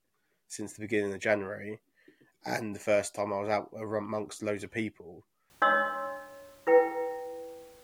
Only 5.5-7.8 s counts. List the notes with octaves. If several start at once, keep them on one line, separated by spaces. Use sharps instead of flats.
D4 C#5 D#5 C6 E6
E4 B4 G5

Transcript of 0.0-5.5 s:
since the beginning of January, and the first time I was out amongst loads of people,